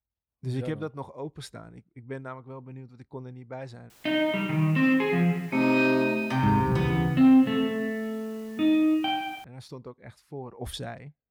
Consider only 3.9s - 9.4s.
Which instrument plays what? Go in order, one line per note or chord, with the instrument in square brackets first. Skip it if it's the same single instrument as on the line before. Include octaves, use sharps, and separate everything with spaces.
[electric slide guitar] D#4
G3
D#3
C4
G#4
F3
[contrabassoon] C3 [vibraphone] A3 [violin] D#4 D#7
[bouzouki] C3 G5
[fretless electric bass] D1 G#1 G#2
D#1 B1
[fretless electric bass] D2 C#3 E3 [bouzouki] B3
[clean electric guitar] C4
A3
D#4
G5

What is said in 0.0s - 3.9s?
Dus ik heb dat nog openstaan. Ik, ik ben namelijk wel benieuwd, want ik kon er niet bij zijn.